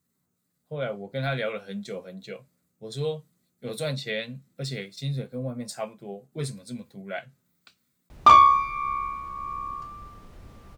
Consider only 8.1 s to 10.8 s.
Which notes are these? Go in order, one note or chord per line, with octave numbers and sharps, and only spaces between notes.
C#6 D6